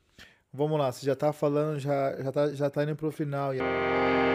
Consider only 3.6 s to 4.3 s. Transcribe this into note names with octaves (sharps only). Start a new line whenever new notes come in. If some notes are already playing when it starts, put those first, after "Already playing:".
Already playing: F2 C3 D#3
G#4